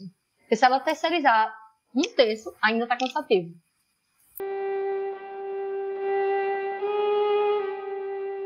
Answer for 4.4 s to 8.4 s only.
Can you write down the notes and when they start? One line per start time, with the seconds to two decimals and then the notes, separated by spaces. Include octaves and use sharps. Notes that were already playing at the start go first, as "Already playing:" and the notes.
Already playing: G4
5.16 G4
5.99 G4
6.82 G#4
7.65 G4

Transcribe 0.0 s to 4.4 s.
Porque se ela terceirizar um terço, ainda tá cansativo.